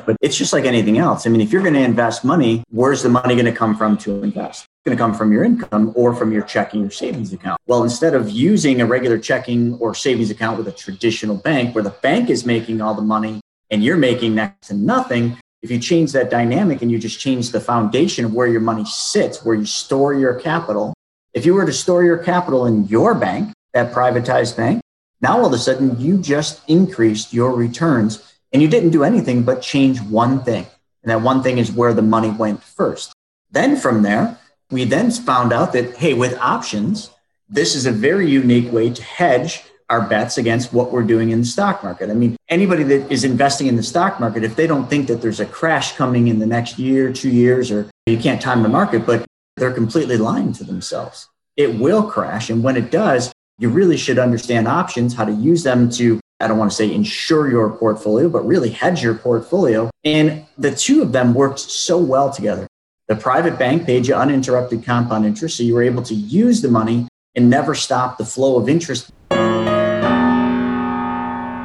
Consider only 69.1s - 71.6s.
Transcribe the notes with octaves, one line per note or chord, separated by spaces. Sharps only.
A2 F3 C#5
D#5
E2 B2 F#3 D5